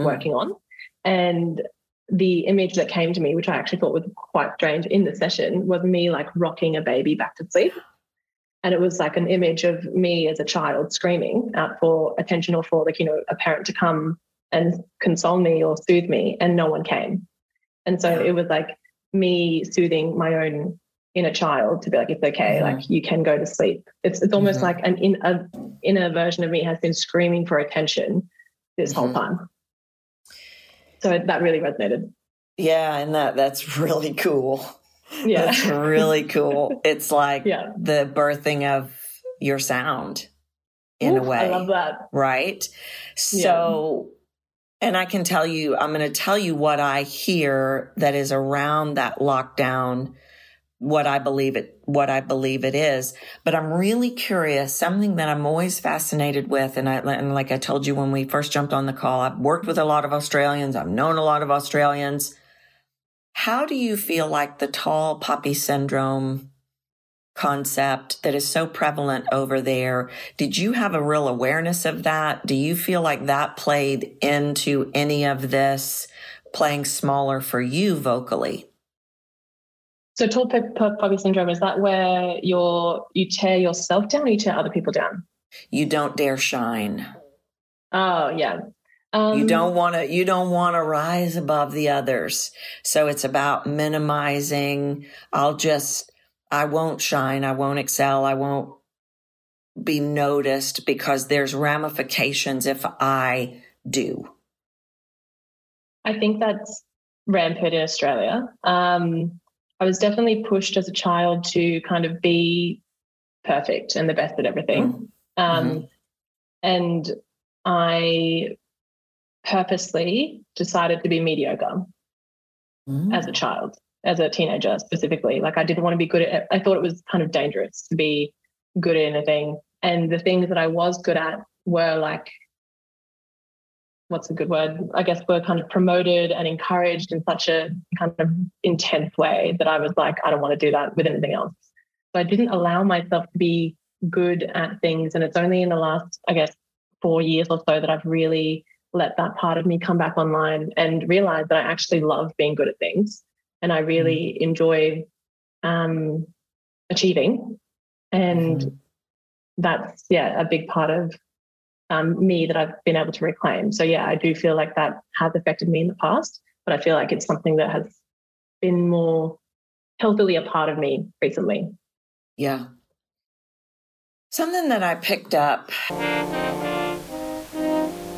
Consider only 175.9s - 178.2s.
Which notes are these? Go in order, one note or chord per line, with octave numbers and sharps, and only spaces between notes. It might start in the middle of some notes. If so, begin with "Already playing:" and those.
Already playing: D#2 D3 F3
A#3 D4
C4 D#4
D4 F4
C4 D#4
G2 F3 C4 D#4